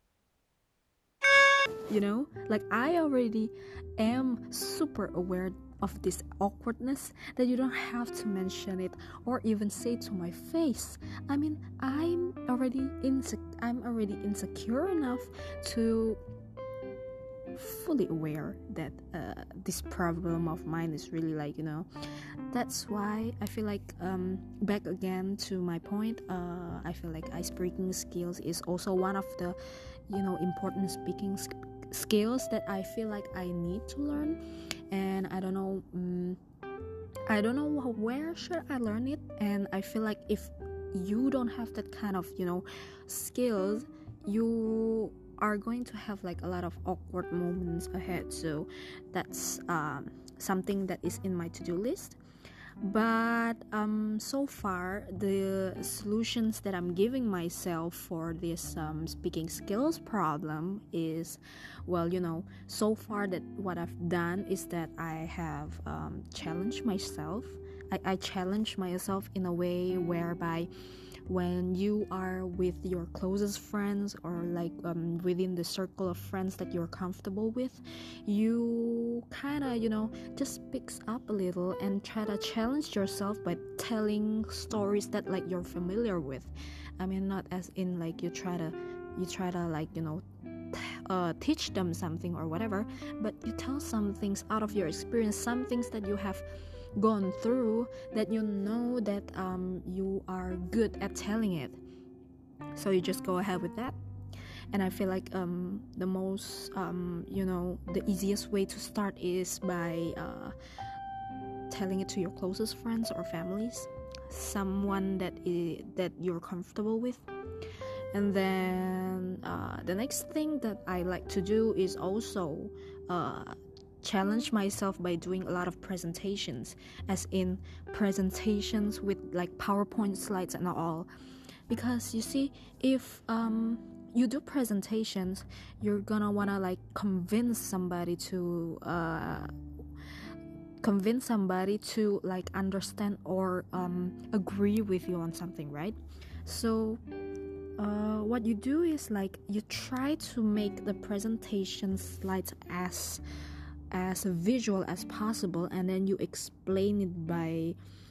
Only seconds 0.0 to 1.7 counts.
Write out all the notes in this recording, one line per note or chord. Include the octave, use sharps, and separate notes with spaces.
C#5 G6 C#7